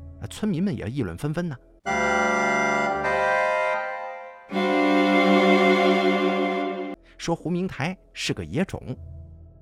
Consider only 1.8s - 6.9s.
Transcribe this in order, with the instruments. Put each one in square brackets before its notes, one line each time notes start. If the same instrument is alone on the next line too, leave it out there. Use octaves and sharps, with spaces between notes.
[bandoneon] D2 G3 G4 F5 F#6
C5 D#5 F5 G5 A5 B5
[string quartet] G3 D4 F#4 C5 F5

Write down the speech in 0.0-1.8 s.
村民们也议论纷纷呢，